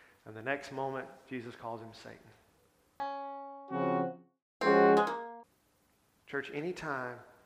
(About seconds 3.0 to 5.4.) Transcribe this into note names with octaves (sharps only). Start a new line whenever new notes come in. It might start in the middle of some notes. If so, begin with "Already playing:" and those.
Already playing: C#4
C#3 F3 C4 F#4
F3 G#3 C4 C#4 F#4
G#3
A#3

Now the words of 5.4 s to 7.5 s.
Church, anytime